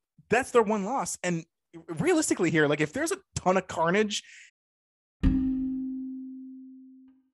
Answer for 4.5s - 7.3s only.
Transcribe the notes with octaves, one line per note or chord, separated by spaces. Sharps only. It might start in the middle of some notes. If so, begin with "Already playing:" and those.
C4 D#4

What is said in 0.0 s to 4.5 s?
that's their one loss. And realistically, here, like if there's a ton of carnage.